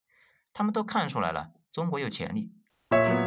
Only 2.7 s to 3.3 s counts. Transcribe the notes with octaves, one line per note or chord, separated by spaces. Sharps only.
A#2 C#5 E5
F#3 B3